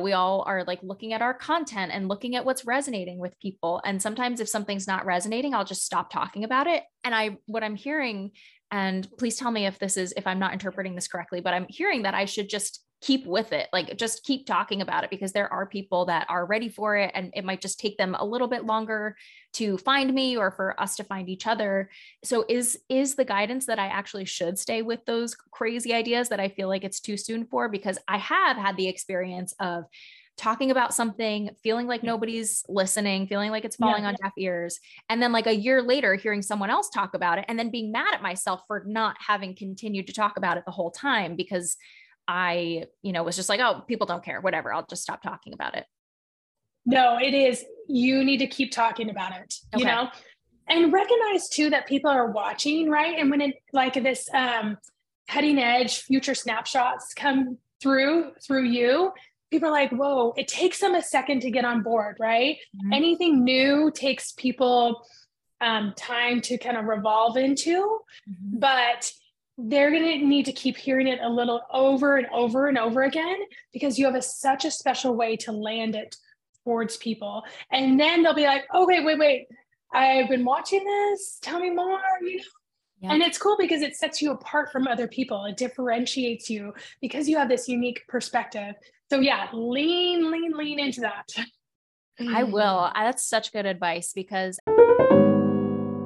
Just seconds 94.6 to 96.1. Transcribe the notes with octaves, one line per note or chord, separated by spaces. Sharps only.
A4
A#4
B4
C5
G#2 D#3 G3 B3 C#5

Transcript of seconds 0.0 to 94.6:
we all are like looking at our content and looking at what's resonating with people. And sometimes if something's not resonating, I'll just stop talking about it. And I, what I'm hearing, and please tell me if this is, if I'm not interpreting this correctly, but I'm hearing that I should just keep with it like just keep talking about it because there are people that are ready for it and it might just take them a little bit longer to find me or for us to find each other. So is is the guidance that i actually should stay with those crazy ideas that i feel like it's too soon for? Because i have had the experience of talking about something, feeling like nobody's listening, feeling like it's falling yeah, on deaf ears. And then, like a year later, hearing someone else talk about it and then being mad at myself for not having continued to talk about it the whole time because I, you know, was just like, oh, people don't care, whatever. I'll just stop talking about it. No, it is. You need to keep talking about it, okay. you know, and recognize too that people are watching, right? And when it like this um, cutting edge future snapshots come through through you, people are like, whoa, it takes them a second to get on board, right? Mm-hmm. Anything new takes people um, time to kind of revolve into, mm-hmm. but they're going to need to keep hearing it a little over and over and over again because you have a, such a special way to land it towards people. And then they'll be like, oh, wait, wait, wait. I've been watching this. Tell me more. You know? Yeah. And it's cool because it sets you apart from other people. It differentiates you because you have this unique perspective. So, yeah, lean, lean, lean into that. I will. That's such good advice because